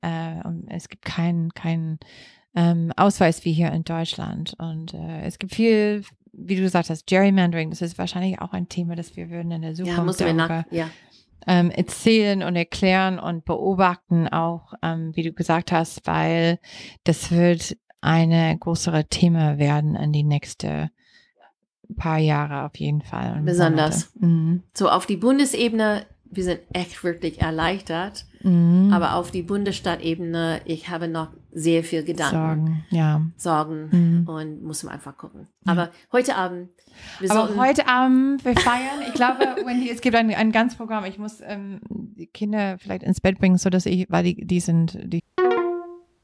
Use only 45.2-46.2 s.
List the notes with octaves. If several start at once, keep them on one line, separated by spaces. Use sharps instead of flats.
F#4
B3
A#4
F4